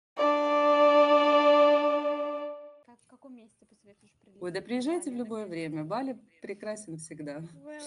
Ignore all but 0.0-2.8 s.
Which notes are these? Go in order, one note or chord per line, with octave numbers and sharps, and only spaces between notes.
D4 D5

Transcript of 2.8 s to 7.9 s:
Как, в каком месте посоветуешь Ой, да прилететь? приезжайте в Бали любое отдохнуть? время. Бали прекрасен всегда.